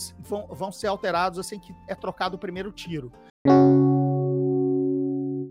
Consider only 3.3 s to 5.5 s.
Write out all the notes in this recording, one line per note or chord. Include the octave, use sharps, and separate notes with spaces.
C#3 C#4 F#4